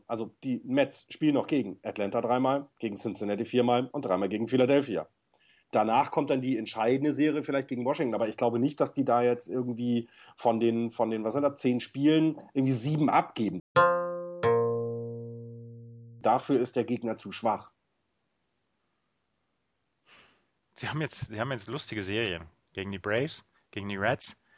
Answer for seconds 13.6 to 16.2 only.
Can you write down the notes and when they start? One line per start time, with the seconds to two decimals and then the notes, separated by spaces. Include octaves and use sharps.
13.76 F3
14.43 A#2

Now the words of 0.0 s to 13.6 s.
also die Mets spielen noch gegen Atlanta dreimal, gegen Cincinnati viermal und dreimal gegen Philadelphia. Danach kommt dann die entscheidende Serie vielleicht gegen Washington, aber ich glaube nicht, dass die da jetzt irgendwie von den, von den, was sind das, zehn Spielen irgendwie sieben abgeben.